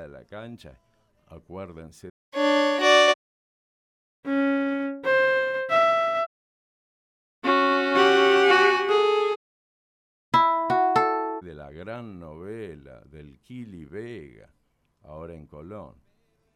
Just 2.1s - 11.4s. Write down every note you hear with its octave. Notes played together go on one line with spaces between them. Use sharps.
D4 C#5
F#4 D5
C#4
C5
E5
C#4 F#4
G4 F#5
F#4 G#5
G#4 A4
E4
F#4
A4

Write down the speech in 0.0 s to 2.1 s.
de la cancha, acuérdense